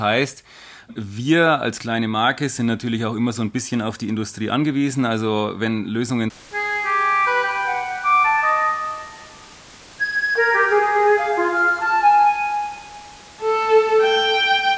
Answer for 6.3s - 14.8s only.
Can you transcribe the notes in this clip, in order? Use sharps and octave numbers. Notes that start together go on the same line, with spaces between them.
G#4
G4
B4
G5
F#5
D6
A5
D#5
G#6
A#4
G4
G#4
F5
F4
F6
A5
G#5
A4
G5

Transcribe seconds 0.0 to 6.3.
heißt, wir als kleine Marke sind natürlich auch immer so ein bisschen auf die Industrie angewiesen. Also wenn Lösungen